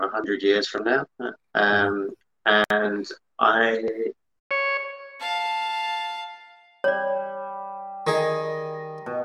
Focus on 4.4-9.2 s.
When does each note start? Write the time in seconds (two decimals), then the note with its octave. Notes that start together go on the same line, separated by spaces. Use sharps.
4.51 C#5
5.20 F5 A5
6.84 G3 C#5 D5
8.07 D#3 G#4 D#5
9.06 B2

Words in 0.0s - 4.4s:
of 100 years from now. Um, and I,